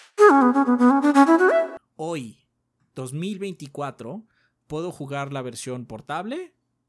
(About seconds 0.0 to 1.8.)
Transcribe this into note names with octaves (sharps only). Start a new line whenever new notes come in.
G#4
C#4
B3
C#4
B3
B3
C#4
D4
C#4
E4
F#4
E5